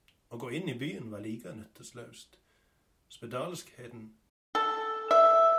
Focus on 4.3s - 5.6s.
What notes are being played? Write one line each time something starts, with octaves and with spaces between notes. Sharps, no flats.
A4
E5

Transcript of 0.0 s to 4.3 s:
Å gå inn i byen var like nyttesløst. Spedalskheten